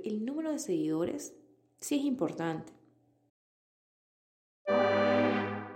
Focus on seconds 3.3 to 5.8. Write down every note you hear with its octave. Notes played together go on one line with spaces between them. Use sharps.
G#2 B3 G4 D5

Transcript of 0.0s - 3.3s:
El número de seguidores sí es importante,